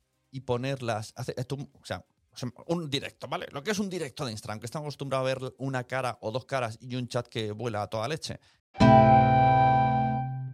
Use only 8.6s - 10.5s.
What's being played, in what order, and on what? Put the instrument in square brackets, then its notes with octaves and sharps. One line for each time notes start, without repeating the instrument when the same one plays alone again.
[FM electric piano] D2 A2 A3 [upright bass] C3 [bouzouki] C4 E4 B4 [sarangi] G5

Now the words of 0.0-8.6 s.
y ponerlas... o sea, un directo, ¿vale? Lo que es un directo de Instagram, que estamos acostumbrados a ver una cara o dos caras y un chat que vuela a toda leche,